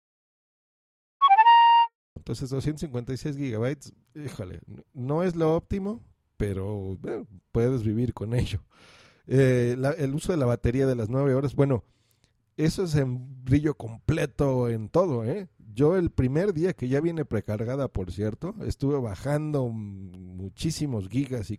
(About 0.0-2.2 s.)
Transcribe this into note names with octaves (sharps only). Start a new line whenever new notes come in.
C#6
G5
A5
A#5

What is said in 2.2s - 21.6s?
Entonces 256 gigabytes, híjole, no es lo óptimo, pero puedes vivir con ello. Eh, el uso de la batería de las 9 horas, bueno, eso es en brillo completo en todo, ¿eh? Yo el primer día que ya viene precargada, por cierto, estuve bajando muchísimos gigas y